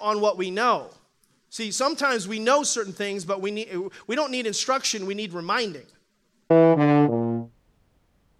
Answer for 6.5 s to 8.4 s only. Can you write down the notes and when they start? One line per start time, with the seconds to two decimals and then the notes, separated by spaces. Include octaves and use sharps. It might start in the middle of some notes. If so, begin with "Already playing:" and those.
Already playing: E3
6.76 D3
7.08 A#2